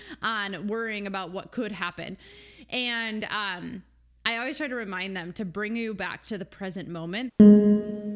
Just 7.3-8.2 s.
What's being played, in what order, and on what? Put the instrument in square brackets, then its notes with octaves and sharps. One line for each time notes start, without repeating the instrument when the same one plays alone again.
[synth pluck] G#3